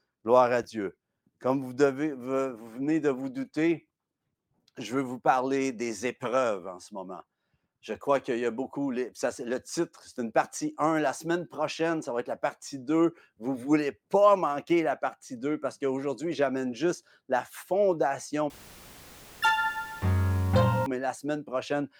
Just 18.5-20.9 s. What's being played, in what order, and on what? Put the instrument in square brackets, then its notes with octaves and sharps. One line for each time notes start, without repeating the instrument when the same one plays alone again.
[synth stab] A5 F6 A6
[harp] F#2 G#3 C#4
[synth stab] G2 A#2 C5 [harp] A5 A#5 F6